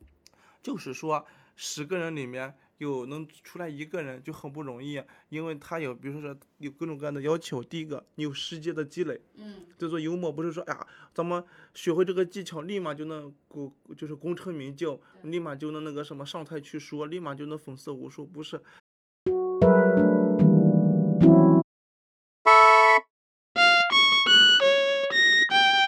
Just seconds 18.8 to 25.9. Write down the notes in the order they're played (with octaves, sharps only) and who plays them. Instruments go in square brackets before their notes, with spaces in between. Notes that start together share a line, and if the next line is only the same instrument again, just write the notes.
[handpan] F#4
F#3 G3 G#4 A#4 B4 E5
A3 D4
D#3 E3 G3 A#3
E3 F#3 C4 C#4 E4 F#4
[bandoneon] A4 E5 B5 C#6
[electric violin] F5
C#6
F#6
C#5
A#6
G5